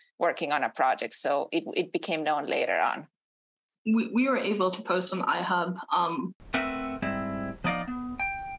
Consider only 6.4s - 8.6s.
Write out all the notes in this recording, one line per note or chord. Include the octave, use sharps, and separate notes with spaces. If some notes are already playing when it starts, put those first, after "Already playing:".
A3 C4 A#4 B4 E5 F#5
G#2 G3 C4 E4
F3 B3 D#4 D5 D#5 F5
B3
G5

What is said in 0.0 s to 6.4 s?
working on a project. So it it became known later on we, we were able to post on iHub um,